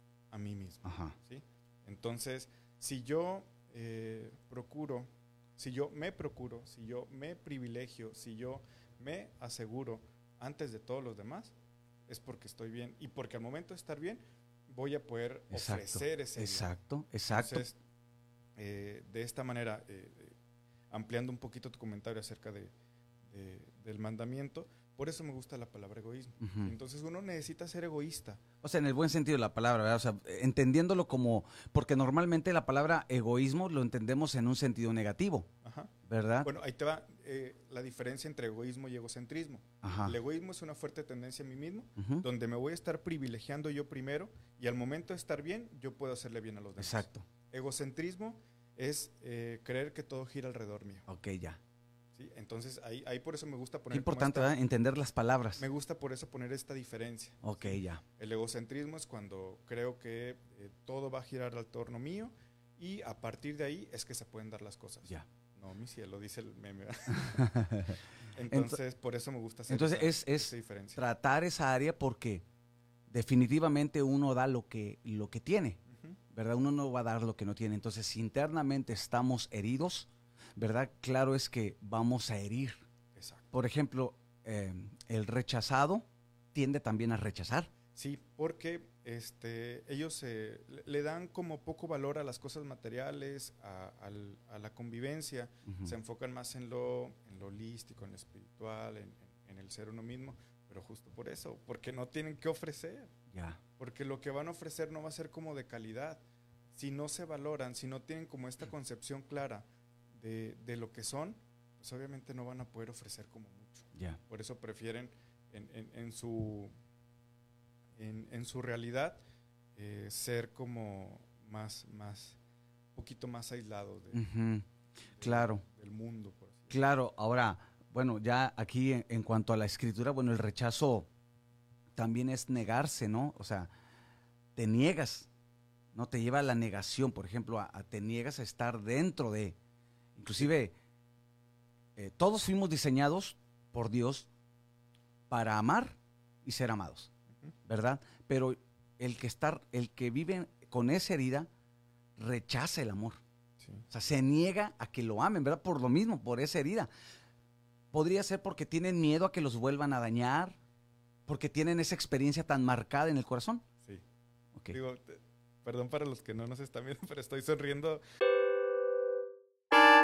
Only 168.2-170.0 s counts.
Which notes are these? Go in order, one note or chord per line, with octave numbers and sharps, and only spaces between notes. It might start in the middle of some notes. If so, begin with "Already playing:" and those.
G4 B4 C5
D4 D#4 A#4 D5 G#5 A5 B5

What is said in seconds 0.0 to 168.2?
a mí mismo. Ajá. ¿sí? Entonces, si yo eh, procuro, si yo me procuro, si yo me privilegio, si yo me aseguro antes de todos los demás, es porque estoy bien. Y porque al momento de estar bien, voy a poder Exacto. ofrecer ese bien. Exacto, exacto. Entonces, eh, de esta manera, eh, eh, ampliando un poquito tu comentario acerca de, de- del mandamiento, por eso me gusta la palabra egoísmo. Entonces uno necesita ser egoísta. O sea, en el buen sentido de la palabra, ¿verdad? O sea, entendiéndolo como, porque normalmente la palabra egoísmo lo entendemos en un sentido negativo, Ajá. ¿verdad? Bueno, ahí te va eh, la diferencia entre egoísmo y egocentrismo. Ajá. El egoísmo es una fuerte tendencia a mí mismo, donde me voy a estar privilegiando yo primero y al momento de estar bien, yo puedo hacerle bien a los demás. Exacto. Egocentrismo es eh, creer que todo gira alrededor mío. Ok, ya. Entonces, ahí, ahí por eso me gusta poner... Qué importante, esta- ¿verdad? Entender las palabras. Me gusta por eso poner esta diferencia. Ok, ya. El egocentrismo es cuando creo que eh, todo va a girar al torno mío y a partir de ahí es que se pueden dar las cosas. Ya. No, mi cielo, dice el meme. Entonces, por eso me gusta hacer Entonces, esa, es- es esa diferencia. Tratar esa área porque definitivamente uno da lo que, lo que tiene. Ujú. ¿verdad? Uno no va a dar lo que no tiene. Entonces, si internamente estamos heridos, ¿verdad? Claro es que vamos a herir. Exacto. Por ejemplo, eh, el rechazado tiende también a rechazar. Sí, porque este, ellos eh, le- dan como poco valor a las cosas materiales, a, la convivencia, se enfocan más en lo, en lo holístico, en lo espiritual, en, en- en el ser uno mismo, pero justo por eso, porque no tienen que ofrecer. Porque lo que van a ofrecer no va a ser como de calidad. Si no se valoran, si no tienen como esta concepción clara de, de lo que son, pues obviamente no van a poder ofrecer como mucho. Por eso prefieren en, en- en su, en, en su realidad eh, ser como más, más, poquito más aislados de- Ujú. de- Claro. del mundo. Por así. Claro, ahora, bueno, ya aquí en, en cuanto a la escritura, bueno, el rechazo también es negarse, ¿no? O sea, te niegas, ¿no? Te lleva a la negación, por ejemplo, a, a- te niegas a estar dentro de, inclusive, eh, todos fuimos diseñados por Dios para amar y ser amados. ¿verdad? Pero el que estar, el que vive con esa herida, rechaza el amor. Sí. O sea, se niega a que lo amen, ¿verdad? Por lo mismo, por esa herida. Podría ser porque tienen miedo a que los vuelvan a dañar, porque tienen esa experiencia tan marcada en el corazón. Sí. Digo, te- perdón para los que no nos están viendo, pero estoy sonriendo